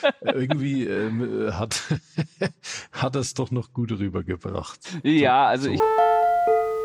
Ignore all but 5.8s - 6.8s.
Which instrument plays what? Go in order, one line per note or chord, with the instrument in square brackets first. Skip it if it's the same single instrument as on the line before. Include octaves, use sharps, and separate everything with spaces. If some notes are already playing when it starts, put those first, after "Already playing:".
Already playing: [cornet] A4
[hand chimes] F5
F5
A4